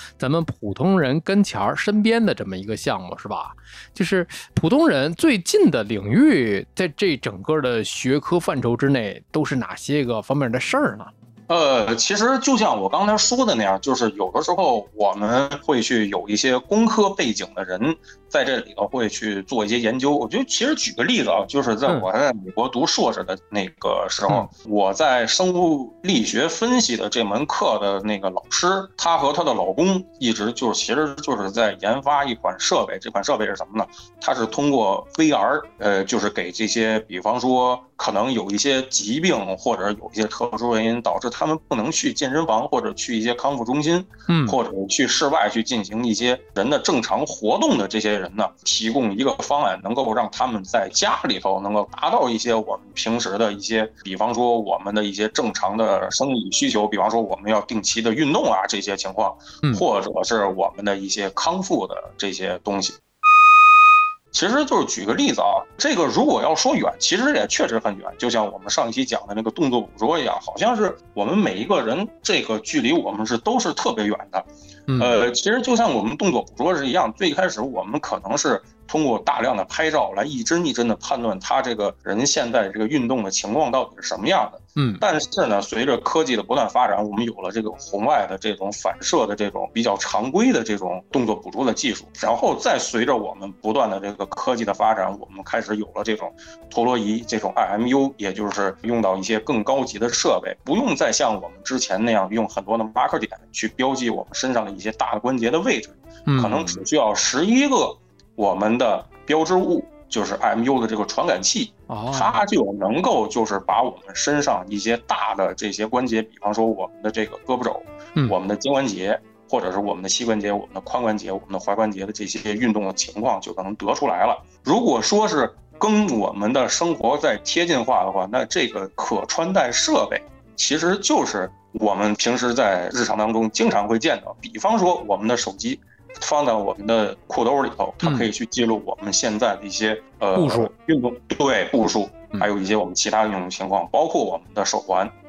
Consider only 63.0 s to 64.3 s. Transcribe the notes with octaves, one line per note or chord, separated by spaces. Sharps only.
D#6